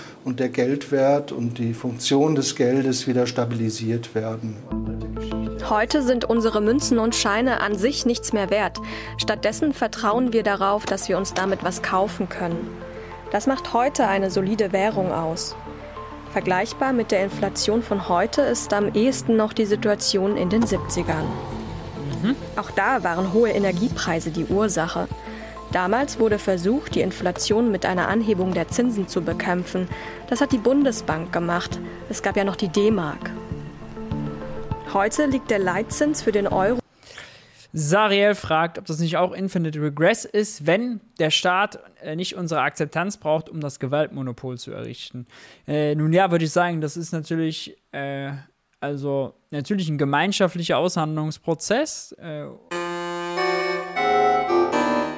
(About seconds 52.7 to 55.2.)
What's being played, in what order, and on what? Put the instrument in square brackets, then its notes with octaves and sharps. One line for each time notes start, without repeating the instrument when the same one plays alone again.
[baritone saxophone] F3
[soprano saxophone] F#4 [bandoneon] D5
[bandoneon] D#2 C4 E5 [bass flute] G#4 [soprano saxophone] F#5
[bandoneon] F2 A#2 F3 [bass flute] F4 [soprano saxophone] G4
[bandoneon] D#2 E4 A5 [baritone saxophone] D#3 [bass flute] B3 [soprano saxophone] D4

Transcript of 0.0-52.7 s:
und der Geldwert und die Funktion des Geldes wieder stabilisiert werden. Heute sind unsere Münzen und Scheine an sich nichts mehr wert. Stattdessen vertrauen wir darauf, dass wir uns damit was kaufen können. Das macht heute eine solide Währung aus. Vergleichbar mit der Inflation von heute ist am ehesten noch die Situation in den 70ern. Mhm. Auch da waren hohe Energiepreise die Ursache. Damals wurde versucht, die Inflation mit einer Anhebung der Zinsen zu bekämpfen. Das hat die Bundesbank gemacht. Es gab ja noch die D-Mark. Heute liegt der Leitzins für den Euro. Sariel fragt, ob das nicht auch Infinite Regress ist, wenn der Staat äh, nicht unsere Akzeptanz braucht, um das Gewaltmonopol zu errichten. Äh, nun ja, würde ich sagen, das ist natürlich, äh, also natürlich ein gemeinschaftlicher Aushandlungsprozess, äh,